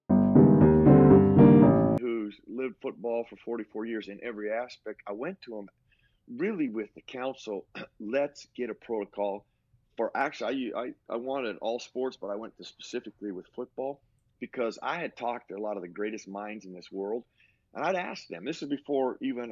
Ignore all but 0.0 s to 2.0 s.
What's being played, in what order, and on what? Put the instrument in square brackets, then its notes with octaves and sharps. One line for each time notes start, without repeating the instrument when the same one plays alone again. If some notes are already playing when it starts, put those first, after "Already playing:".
[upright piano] G1
G2 D#3 G#3 B3
D#2
D3 G3 C4
G2
D#3 G3 A#3 D4
A1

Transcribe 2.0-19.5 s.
who's lived football for 44 years in every aspect, I went to him really with the council, let's get a protocol for actually, I, I, I wanted all sports, but I went to specifically with football because I had talked to a lot of the greatest minds in this world. And I'd ask them, this is before even